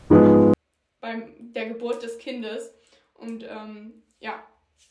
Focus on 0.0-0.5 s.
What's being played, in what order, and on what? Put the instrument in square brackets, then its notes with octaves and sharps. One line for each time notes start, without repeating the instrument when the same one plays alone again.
[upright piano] G#2 F3 G#3 B3 D#4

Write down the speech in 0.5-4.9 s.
bei der Geburt des Kindes. Und ähm, ja,